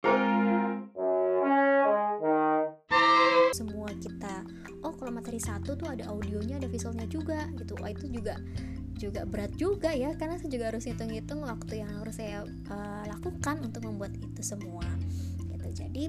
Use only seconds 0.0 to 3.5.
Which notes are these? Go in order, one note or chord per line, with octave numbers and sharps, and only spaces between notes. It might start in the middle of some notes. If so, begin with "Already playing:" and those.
G#3 C4 F4 G#4 A#4 C5
F#2
C#4
G#3
D#3
E4 C5 A#5 D6 C7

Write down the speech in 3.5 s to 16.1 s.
semua kita oh kalau materi satu tuh ada audionya ada visualnya juga gitu. Wah itu juga juga berat juga ya karena saya juga harus hitung-hitung waktu yang harus saya uh, lakukan untuk membuat itu semua gitu. Jadi